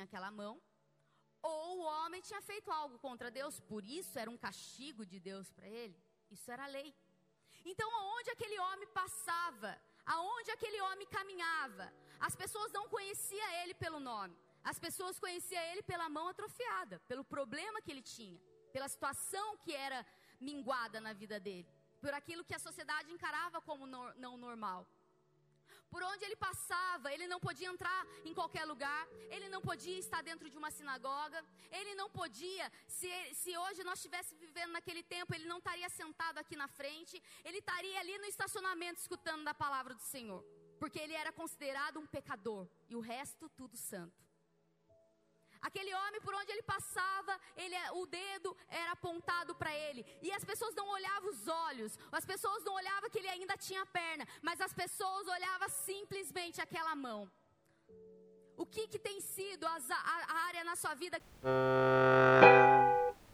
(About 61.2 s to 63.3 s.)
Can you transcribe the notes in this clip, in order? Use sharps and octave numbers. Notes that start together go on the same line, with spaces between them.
C3
G4 B4 G#5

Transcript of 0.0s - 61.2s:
aquela mão, ou o homem tinha feito algo contra Deus, por isso era um castigo de Deus para ele. Isso era lei. Então, aonde aquele homem passava, aonde aquele homem caminhava, as pessoas não conheciam ele pelo nome. As pessoas conheciam ele pela mão atrofiada, pelo problema que ele tinha, pela situação que era minguada na vida dele por aquilo que a sociedade encarava como no, não normal. Por onde ele passava, ele não podia entrar em qualquer lugar, ele não podia estar dentro de uma sinagoga, ele não podia, se, se hoje nós estivéssemos vivendo naquele tempo, ele não estaria sentado aqui na frente, ele estaria ali no estacionamento escutando da palavra do Senhor, porque ele era considerado um pecador e o resto tudo santo. Aquele homem, por onde ele passava, ele, o dedo era apontado para ele. E as pessoas não olhavam os olhos, as pessoas não olhavam que ele ainda tinha perna, mas as pessoas olhavam simplesmente aquela mão. O que, que tem sido a, a, área na sua vida